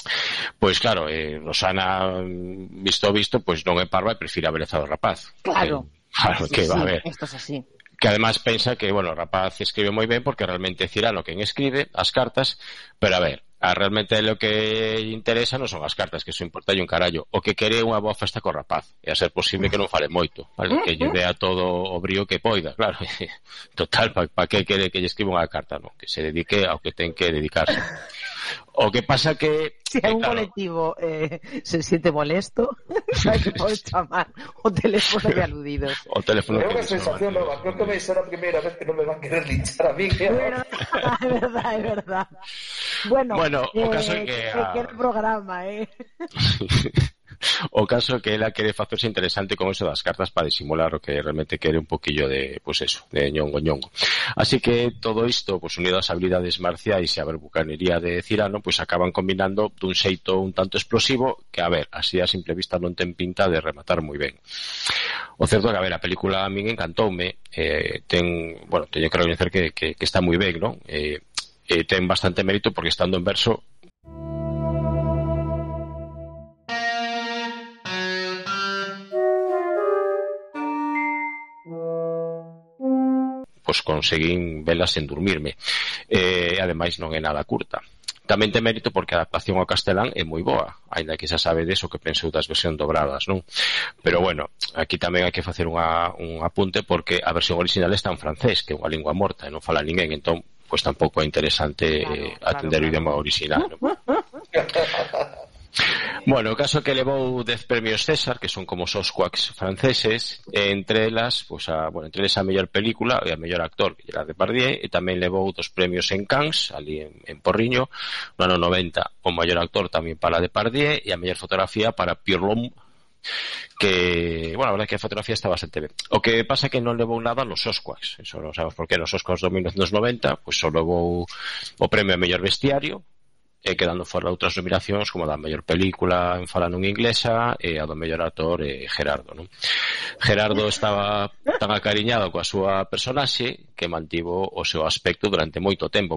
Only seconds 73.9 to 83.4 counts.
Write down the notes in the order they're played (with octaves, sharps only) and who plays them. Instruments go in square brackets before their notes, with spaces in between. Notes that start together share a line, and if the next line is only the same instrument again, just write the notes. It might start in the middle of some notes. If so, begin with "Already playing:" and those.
[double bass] D2 E4
[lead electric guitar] A#3
F#3
G3
[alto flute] F#4 [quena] D#5
[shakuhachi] F4 [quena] D#5
[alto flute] G4 [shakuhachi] G#4 [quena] D5
[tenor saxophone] D4 [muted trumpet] A#5
[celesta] C7
[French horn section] E3
C4